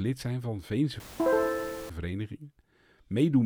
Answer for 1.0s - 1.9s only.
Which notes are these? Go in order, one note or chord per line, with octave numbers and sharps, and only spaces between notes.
E4
C5
A4